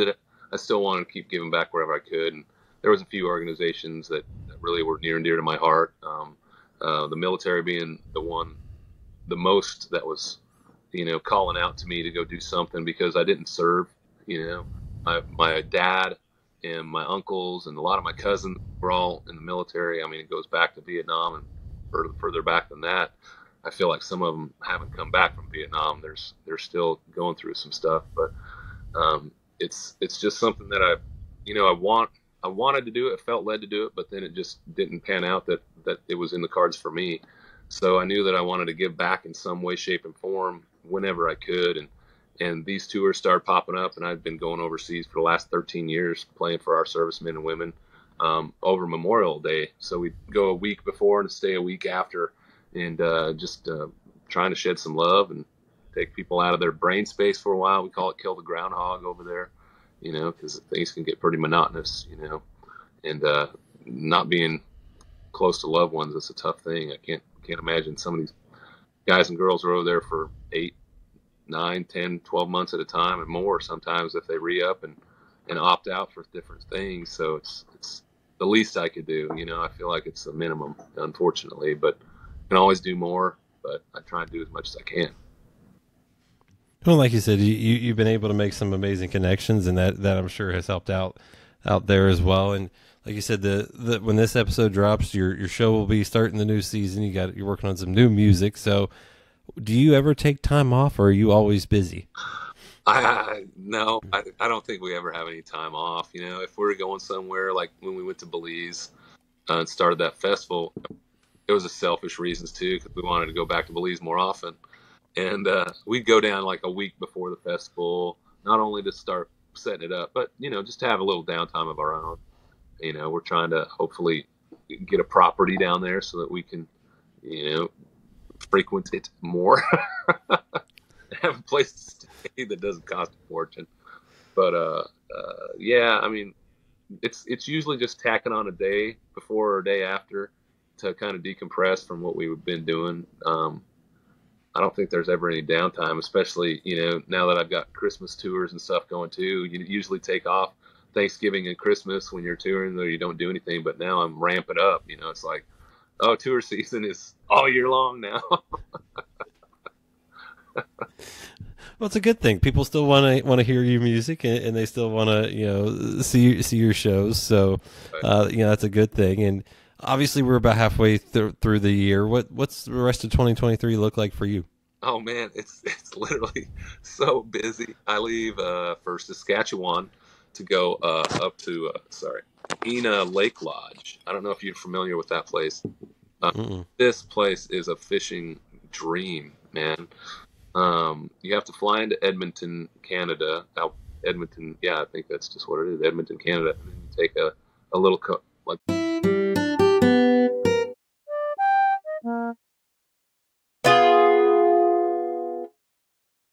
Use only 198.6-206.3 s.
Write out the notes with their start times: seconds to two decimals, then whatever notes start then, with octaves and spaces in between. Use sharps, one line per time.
198.69 E4
199.03 G3
199.36 D4
199.59 G4
199.82 B3
200.45 A#4
201.08 D5
201.38 G5
201.85 D#5
202.03 A#3
203.64 B3 F4 G#4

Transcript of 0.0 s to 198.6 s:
that I still wanted to keep giving back wherever I could, and there was a few organizations that, that really were near and dear to my heart. Um, uh, the military being the one, the most that was, you know, calling out to me to go do something because I didn't serve. You know, my my dad and my uncles and a lot of my cousins were all in the military. I mean, it goes back to Vietnam and further, further back than that. I feel like some of them haven't come back from Vietnam. There's they're still going through some stuff, but um, it's it's just something that I, you know, I want I wanted to do it, felt led to do it, but then it just didn't pan out that that it was in the cards for me. So I knew that I wanted to give back in some way, shape, and form whenever I could, and and these tours started popping up, and I've been going overseas for the last 13 years, playing for our servicemen and women um, over Memorial Day. So we go a week before and stay a week after and uh, just uh, trying to shed some love and take people out of their brain space for a while. We call it kill the groundhog over there, you know, because things can get pretty monotonous, you know, and uh, not being close to loved ones is a tough thing. I can't can't imagine some of these guys and girls are over there for eight, nine, ten, twelve months at a time and more sometimes if they re up and and opt out for different things. So it's it's the least I could do. You know, I feel like it's the minimum, unfortunately, but I can always do more, but I try and do as much as I can. Well, like you said, you, you have been able to make some amazing connections, and that that I'm sure has helped out out there as well. And like you said, the, the when this episode drops, your your show will be starting the new season. You got you're working on some new music. So, Do you ever take time off, or are you always busy? I no, I, I don't think we ever have any time off. You know, if we are going somewhere, like when we went to Belize uh, and started that festival, it was a selfish reasons too, because we wanted to go back to Belize more often, and uh, we'd go down like a week before the festival, not only to start setting it up, but you know, just to have a little downtime of our own. You know, we're trying to hopefully get a property down there so that we can, you know, frequent it more. have a place to stay that doesn't cost a fortune. But uh, uh, yeah, I mean, it's it's usually just tacking on a day before or a day after to kind of decompress from what we've been doing. Um, I don't think there's ever any downtime, especially you know now that I've got Christmas tours and stuff going too. You usually take off Thanksgiving and Christmas when you're touring, though you don't do anything. But now I'm ramping up. You know, it's like, oh, tour season is all year long now. Well, it's a good thing. People still want to want to hear your music, and, and they still want to you know see see your shows. So, uh, you know that's a good thing. And obviously, we're about halfway th- through the year. What what's the rest of 2023 look like for you? Oh man, it's it's literally so busy. I leave uh, for Saskatchewan to go uh, up to uh, sorry Ena Lake Lodge. I don't know if you're familiar with that place. Uh, this place is a fishing dream, man. Um, you have to fly into Edmonton, Canada. Edmonton, yeah, I think that's just what it is. Edmonton, Canada, and then you take a, a little co- like